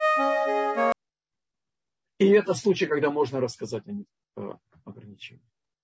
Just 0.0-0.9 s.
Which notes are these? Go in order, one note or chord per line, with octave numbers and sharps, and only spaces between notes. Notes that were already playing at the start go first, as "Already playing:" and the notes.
Already playing: D#5
C#4
G#4
A#3 C#5